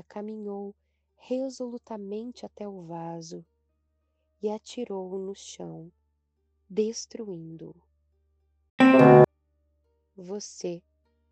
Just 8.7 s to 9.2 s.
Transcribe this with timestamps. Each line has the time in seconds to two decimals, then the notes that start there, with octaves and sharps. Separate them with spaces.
8.80 C4
8.93 C3
8.99 D2 B2